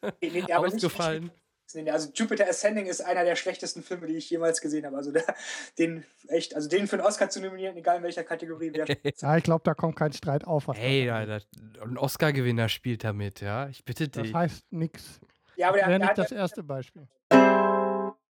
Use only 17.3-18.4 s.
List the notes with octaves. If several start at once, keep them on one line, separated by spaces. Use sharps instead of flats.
G3 C4 G#4 C5 E5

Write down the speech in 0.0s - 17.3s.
nee, aber nicht- Ausgefallen. Also Jupiter Ascending ist einer der schlechtesten Filme, die ich jemals gesehen habe. Also der, den echt, also den für einen Oscar zu nominieren, egal in welcher Kategorie, wäre Ja, ich glaube, da kommt kein Streit auf. was Hey, da- Alter, ein Oscar-Gewinner spielt da mit, ja? Ich bitte Das dich. heißt nix. Ja, aber der, Wäre der nicht hat das erste Beispiel.